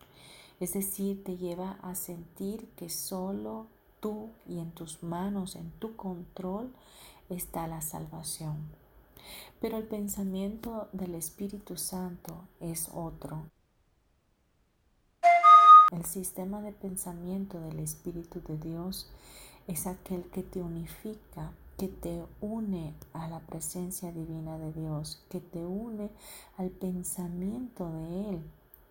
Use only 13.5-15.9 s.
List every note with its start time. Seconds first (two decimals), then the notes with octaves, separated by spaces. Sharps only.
15.24 F5
15.43 D#6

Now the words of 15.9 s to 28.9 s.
El sistema de pensamiento del Espíritu de Dios es aquel que te unifica que te une a la presencia divina de Dios, que te une al pensamiento de Él,